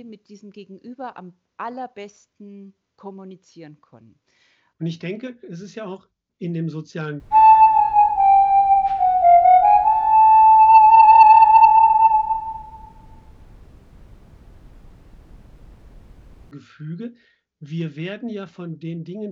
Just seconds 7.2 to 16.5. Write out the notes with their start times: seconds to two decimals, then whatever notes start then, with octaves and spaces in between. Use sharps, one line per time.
7.33 A5
7.74 G#5
8.17 G5
8.99 F#5
9.22 F5
9.42 F#5
9.62 G#5
9.83 A5